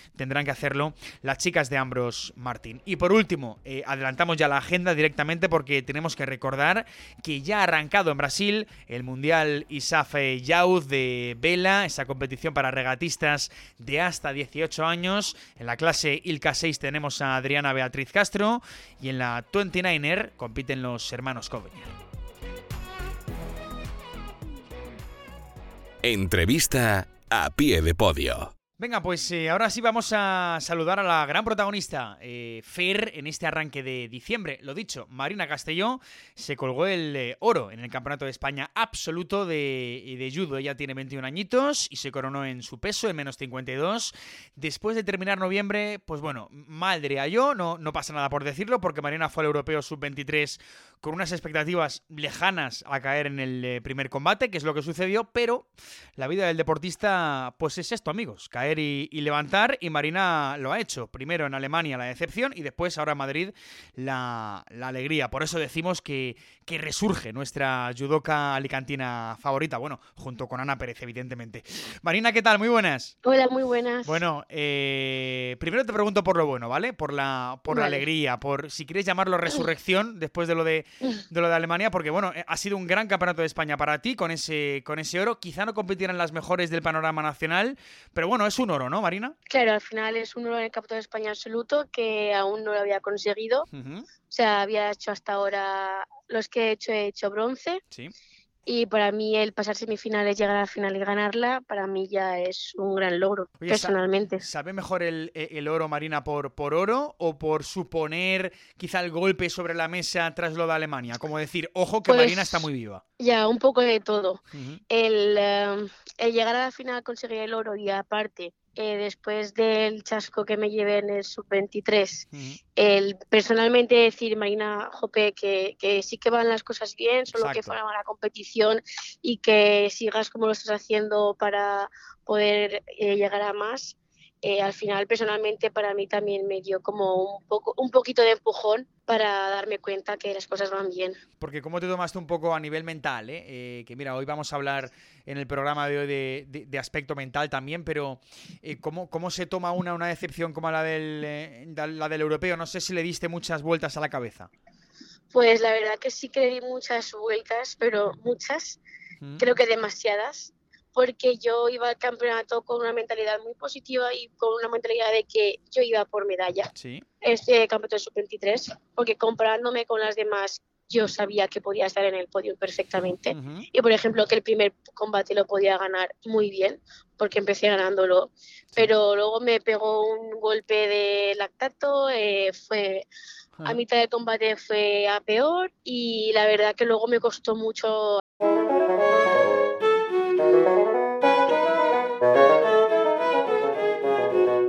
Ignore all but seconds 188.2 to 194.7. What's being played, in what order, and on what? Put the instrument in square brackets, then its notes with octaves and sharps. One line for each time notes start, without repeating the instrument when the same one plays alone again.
[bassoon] G#3 [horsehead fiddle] E4
[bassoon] A3
[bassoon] C#4 [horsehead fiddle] F#4
[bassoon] E4
F#3
[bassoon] G#3 [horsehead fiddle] C#5
[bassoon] A3
F#3
B2
G#2
[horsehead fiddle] A4
F#4
[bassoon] D#3 [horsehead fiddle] F#4
[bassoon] E3
F#3
G#3
A3
B3
[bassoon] C#4 [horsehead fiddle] B4
[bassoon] C#4
[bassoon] D#4 [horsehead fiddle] B4
[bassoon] E4
D#4
B3
B2
[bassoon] C#3 [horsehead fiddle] C#5
[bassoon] D#3
[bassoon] A3 [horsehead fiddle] A4
[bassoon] E4 [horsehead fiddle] A4
[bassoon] D#4
[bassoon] E4 [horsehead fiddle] B4
[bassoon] C#4
[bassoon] B3 [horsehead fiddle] A4
[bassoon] C#3
[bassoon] D#3 [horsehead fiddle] G#4
[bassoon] C#3 [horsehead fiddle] G#4
[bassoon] B2
[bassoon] G#2 [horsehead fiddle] F#4
[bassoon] B2